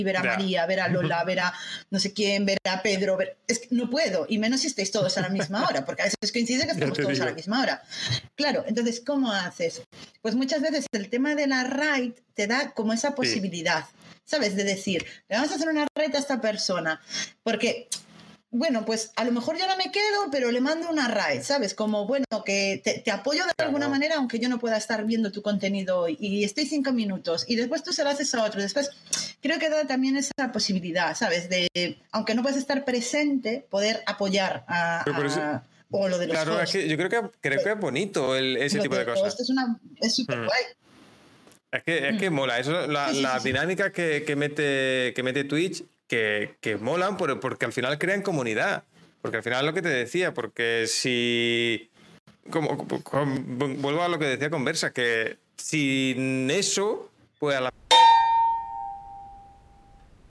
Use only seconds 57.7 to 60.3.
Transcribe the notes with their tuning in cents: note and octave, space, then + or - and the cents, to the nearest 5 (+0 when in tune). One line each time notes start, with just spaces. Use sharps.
G5 +25 A#5 -30